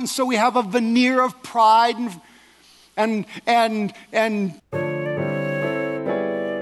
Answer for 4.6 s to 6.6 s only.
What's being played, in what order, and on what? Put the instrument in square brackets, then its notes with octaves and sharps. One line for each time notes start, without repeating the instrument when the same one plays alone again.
[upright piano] D3 F3 A3 [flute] C#5
[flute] D5
[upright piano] D3 G3 C4 E4 [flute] C#5
[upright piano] C4 E4 A4
[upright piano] G3 B3 E4 G#4 C#5 [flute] D5